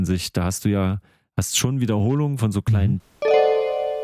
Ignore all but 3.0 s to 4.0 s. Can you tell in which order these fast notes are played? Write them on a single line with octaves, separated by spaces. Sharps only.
D5 A4 D#5 F#5 C5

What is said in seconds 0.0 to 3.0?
sich. Da hast du ja, hast schon Wiederholungen von so kleinen mhm.